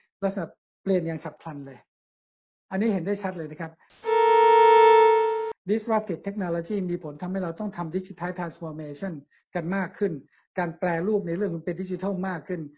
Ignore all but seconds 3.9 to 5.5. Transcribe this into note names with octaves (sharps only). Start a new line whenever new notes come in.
A4 A#4